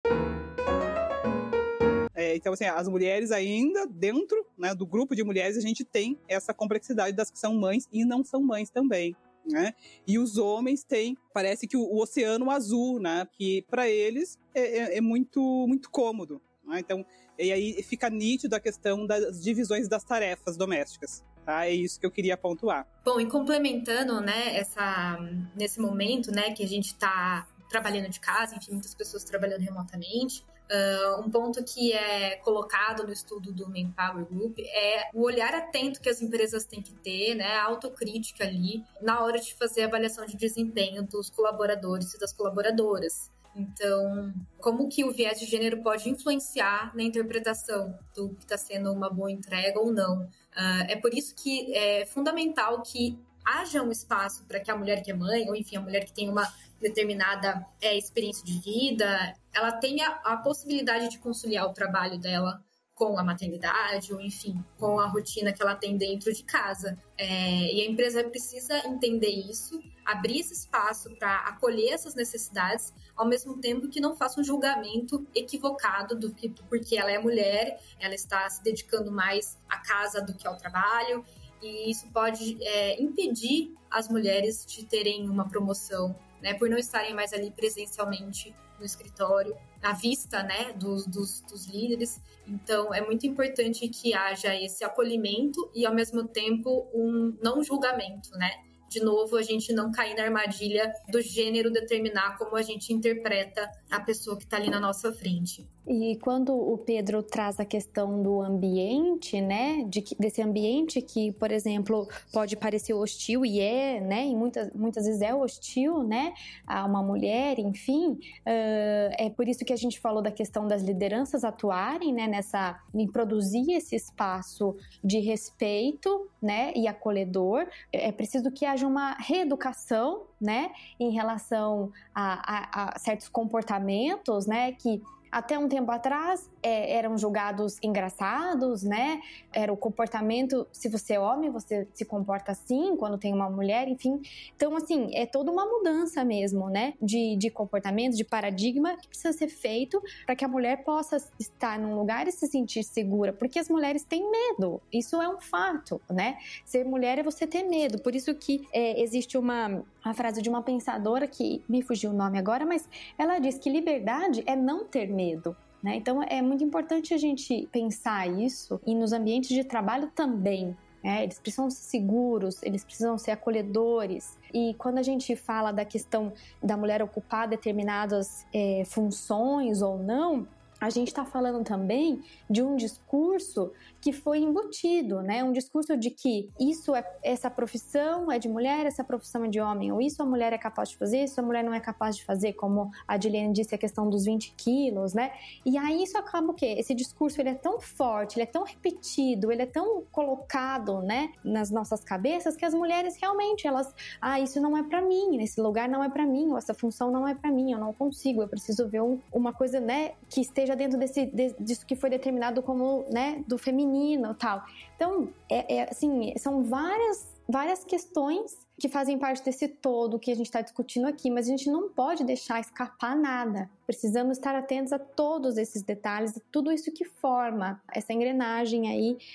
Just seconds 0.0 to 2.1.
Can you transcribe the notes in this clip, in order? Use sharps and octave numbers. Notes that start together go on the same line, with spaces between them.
A#4
D#2 C#3 E3 B4
B4
C#2 C#3 F#3 C#4 C#5
D#5
E5
C#5
A#2 G#3 C#4 B4
A#4
F#2 D#3 A#3 C#4 A#4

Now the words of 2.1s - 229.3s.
É, então assim, as mulheres ainda dentro, né, do grupo de mulheres a gente tem essa complexidade das que são mães e não são mães também. Né? E os homens têm, parece que o, o oceano azul, né? Que para eles é, é, é, muito, muito cômodo. Né? Então, e aí fica nítido a questão das divisões das tarefas domésticas. Tá? É isso que eu queria pontuar. Bom, e complementando, né, essa, nesse momento, né, que a gente está trabalhando de casa, enfim, muitas pessoas trabalhando remotamente. Uh, um ponto que é colocado no estudo do Manpower Group é o olhar atento que as empresas têm que ter, né, a autocrítica ali, na hora de fazer a avaliação de desempenho dos colaboradores e das colaboradoras. Então, como que o viés de gênero pode influenciar na interpretação do que está sendo uma boa entrega ou não? Uh, é por isso que é fundamental que haja um espaço para que a mulher que é mãe, ou enfim, a mulher que tem uma determinada é, experiência de vida, ela tenha a possibilidade de conciliar o trabalho dela com a maternidade, ou enfim, com a rotina que ela tem dentro de casa. É, e a empresa precisa entender isso, abrir esse espaço para acolher essas necessidades, ao mesmo tempo que não faça um julgamento equivocado do que porque ela é mulher, ela está se dedicando mais à casa do que ao trabalho, e isso pode é, impedir as mulheres de terem uma promoção né, por não estarem mais ali presencialmente no escritório, à vista, né, dos, dos, dos, líderes. Então, é muito importante que haja esse acolhimento e, ao mesmo tempo, um não julgamento, né? De novo, a gente não cair na armadilha do gênero determinar como a gente interpreta a pessoa que está ali na nossa frente. E quando o Pedro traz a questão do ambiente, né, de desse ambiente que, por exemplo, pode parecer hostil e é, né, e muitas, muitas vezes é hostil, né, a uma mulher, enfim, uh, é por isso que a gente falou da questão das lideranças atuarem, né, nessa, em produzir esse espaço de respeito, né, e acolhedor. É preciso que haja haja uma reeducação, né, em relação a, a, a certos comportamentos, né, que até um tempo atrás é, eram julgados engraçados, né? Era o comportamento, se você é homem, você se comporta assim, quando tem uma mulher, enfim. Então, assim, é toda uma mudança mesmo, né? De, de comportamento, de paradigma que precisa ser feito para que a mulher possa estar num lugar e se sentir segura, porque as mulheres têm medo, isso é um fato, né? Ser mulher é você ter medo, por isso que é, existe uma a frase de uma pensadora que me fugiu o nome agora, mas ela diz que liberdade é não ter medo. Né? Então é muito importante a gente pensar isso e nos ambientes de trabalho também. Né? Eles precisam ser seguros, eles precisam ser acolhedores. E quando a gente fala da questão da mulher ocupar determinadas é, funções ou não, a gente está falando também de um discurso que foi embutido, né? Um discurso de que isso é essa profissão é de mulher, essa profissão é de homem, ou isso a mulher é capaz de fazer, isso a mulher não é capaz de fazer, como a Adiliane disse, a questão dos 20 quilos, né? E aí isso acaba o quê? Esse discurso ele é tão forte, ele é tão repetido, ele é tão colocado, né, nas nossas cabeças que as mulheres realmente elas, ah, isso não é para mim, esse lugar não é para mim, ou essa função não é para mim, eu não consigo, eu preciso ver um, uma coisa, né, que esteja dentro desse, de, disso que foi determinado como, né, do feminino tal. Então, é, é assim, são várias, várias questões que fazem parte desse todo que a gente está discutindo aqui, mas a gente não pode deixar escapar nada. Precisamos estar atentos a todos esses detalhes, tudo isso que forma essa engrenagem aí